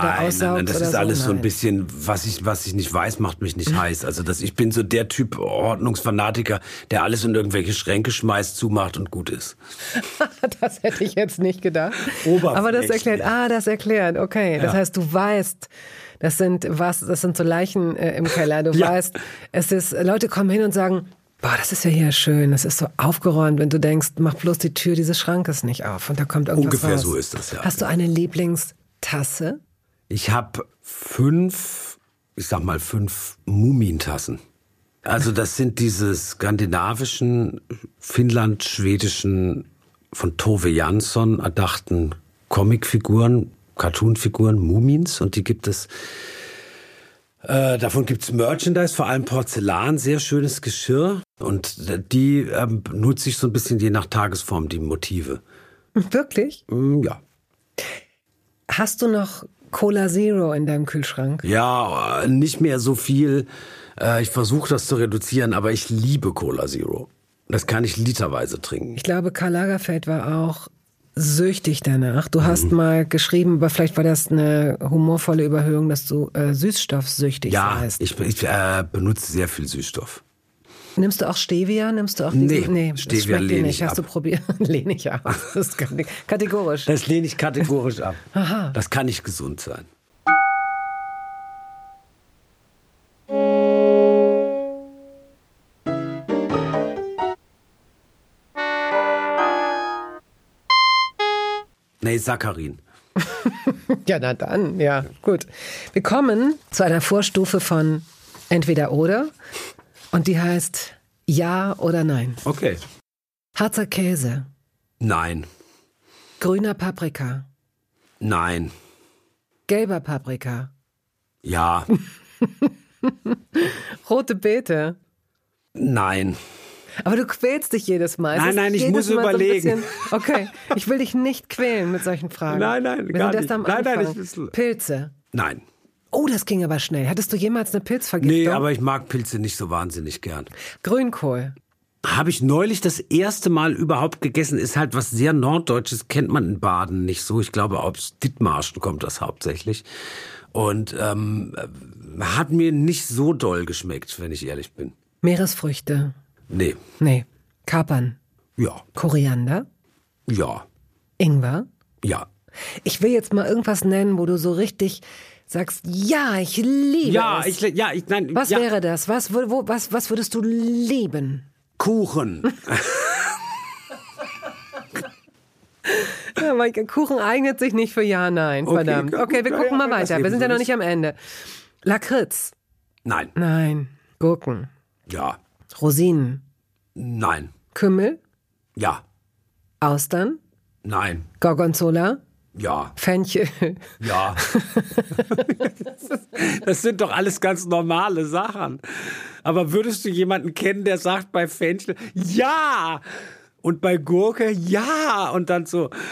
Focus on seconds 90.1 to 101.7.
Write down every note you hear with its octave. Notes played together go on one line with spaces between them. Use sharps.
G5 D#6 F#6 C#7
G#3 C#4
C#3 E3 E5
G3 A#3 D4 D#4 A#4 C#5
A#1 D#2 C#4 A4 A#4 D#6
A3 D4 B4 C#5 D#5 G5
G4
F#4 E5 F#5 A#5
D4 F#4
G3 A#4 B4
D#4 F4 F#5 G#5
C6
G#4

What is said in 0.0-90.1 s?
oder aussaugst? Nein, nein, das ist so? alles nein. so ein bisschen, was ich, was ich nicht weiß, macht mich nicht heiß. Also dass ich bin so der Typ Ordnungsfanatiker, der alles in irgendwelche Schränke schmeißt, zumacht und gut ist. das hätte ich jetzt nicht gedacht. Aber das erklärt, ah, das erklärt, okay. Das ja. heißt, du weißt, das sind was, das sind so Leichen äh, im Keller. Du ja. weißt, es ist, Leute kommen hin und sagen, boah, das ist ja hier schön, das ist so aufgeräumt, wenn du denkst, mach bloß die Tür dieses Schrankes nicht auf und da kommt irgendwas Ungefähr raus. so ist das, ja. Hast du eine Lieblingstasse? Ich habe fünf, ich sag mal fünf Mumintassen. Also das sind diese skandinavischen, finnland-schwedischen, von Tove Jansson erdachten Comicfiguren, Cartoonfiguren, Mumins und die gibt es äh, davon gibt's Merchandise, vor allem Porzellan, sehr schönes Geschirr. Und die ähm, nutze ich so ein bisschen je nach Tagesform, die Motive. Wirklich? Mm, ja. Hast du noch Cola Zero in deinem Kühlschrank? Ja, nicht mehr so viel. Äh, ich versuche das zu reduzieren, aber ich liebe Cola Zero. Das kann ich literweise trinken. Ich glaube, Karl Lagerfeld war auch süchtig danach. Du hast Mhm. mal geschrieben, aber vielleicht war das eine humorvolle Überhöhung, dass du äh, süßstoffsüchtig Ja, seist. ich, ich äh, benutze sehr viel Süßstoff. Nimmst du auch Stevia? Nimmst du auch diesen? Nee, das Stevia lehne ich Hast du ab. probiert? lehne ich ab. Das ist kategorisch. Das lehne ich kategorisch ab. Aha. Das kann nicht gesund sein.